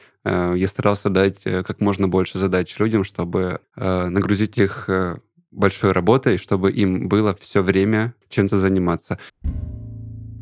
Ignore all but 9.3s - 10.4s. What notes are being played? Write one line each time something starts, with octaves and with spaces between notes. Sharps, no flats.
A1 E2